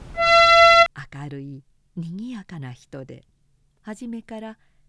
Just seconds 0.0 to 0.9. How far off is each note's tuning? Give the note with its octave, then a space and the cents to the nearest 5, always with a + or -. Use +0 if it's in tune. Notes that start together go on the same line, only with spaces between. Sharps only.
E5 +40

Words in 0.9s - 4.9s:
明るいにぎやかな人で初めから